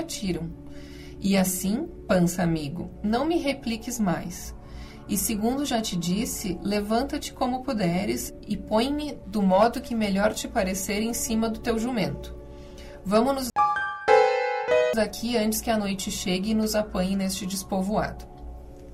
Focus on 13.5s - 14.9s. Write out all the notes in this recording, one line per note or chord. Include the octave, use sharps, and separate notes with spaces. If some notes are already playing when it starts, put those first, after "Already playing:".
G#5 D6
G6
A4 B4 C5 G5 G#5
B4 D#5